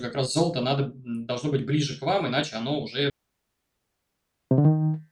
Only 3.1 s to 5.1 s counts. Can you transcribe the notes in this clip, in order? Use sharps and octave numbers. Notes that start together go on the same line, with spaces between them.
C3
D3
D#3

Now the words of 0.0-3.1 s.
как раз золото надо, должно быть ближе к вам, иначе оно уже